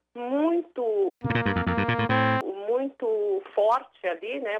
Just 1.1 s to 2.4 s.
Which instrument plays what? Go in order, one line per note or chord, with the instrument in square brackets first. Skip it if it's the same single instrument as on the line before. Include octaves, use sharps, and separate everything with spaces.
[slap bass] C3 [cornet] A#3
[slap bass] A2
A#2
G2
F2
[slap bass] F2 [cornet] A#3
[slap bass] G2
A#2
A2
[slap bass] A2 [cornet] C4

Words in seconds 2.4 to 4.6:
muito forte ali, né?